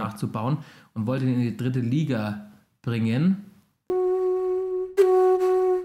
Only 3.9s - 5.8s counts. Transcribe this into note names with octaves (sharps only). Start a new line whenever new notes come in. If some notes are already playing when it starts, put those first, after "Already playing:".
Already playing: F#4
G4
F#4
F#4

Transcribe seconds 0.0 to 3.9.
nachzubauen und wollte ihn in die dritte Liga bringen,